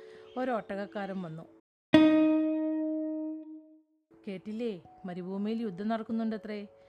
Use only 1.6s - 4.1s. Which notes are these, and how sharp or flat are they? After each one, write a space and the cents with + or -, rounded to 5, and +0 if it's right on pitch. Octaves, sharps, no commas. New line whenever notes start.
D#4 +5